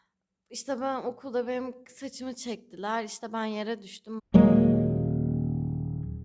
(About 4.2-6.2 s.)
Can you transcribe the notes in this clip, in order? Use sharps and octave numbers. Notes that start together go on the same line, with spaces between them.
D#1 F#3 G#3 A#3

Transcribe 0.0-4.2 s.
İşte ben okulda benim saçımı çektiler. işte ben yere düştüm.